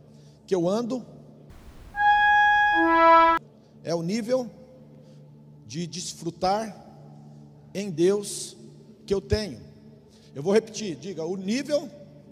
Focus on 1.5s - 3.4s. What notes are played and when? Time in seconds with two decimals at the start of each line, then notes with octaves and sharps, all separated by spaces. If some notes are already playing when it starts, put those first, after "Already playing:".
1.97 G#5
2.75 E4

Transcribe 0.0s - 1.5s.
que eu ando